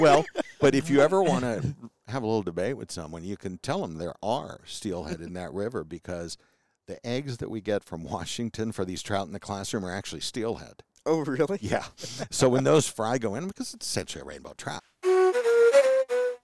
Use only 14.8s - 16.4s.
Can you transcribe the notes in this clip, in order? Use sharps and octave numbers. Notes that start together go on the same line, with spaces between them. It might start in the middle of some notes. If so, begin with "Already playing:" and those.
F#4
B4
A#4
C#5
C5
B4